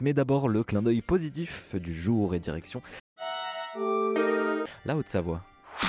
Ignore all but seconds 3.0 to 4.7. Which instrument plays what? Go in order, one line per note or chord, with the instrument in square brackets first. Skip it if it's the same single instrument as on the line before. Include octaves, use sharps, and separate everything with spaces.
[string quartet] E5 F#5 A#5
[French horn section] A3 G4 [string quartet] D6
[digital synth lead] D#4 [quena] A#4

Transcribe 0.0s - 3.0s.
Mais d'abord, le clin d'œil positif du jour et direction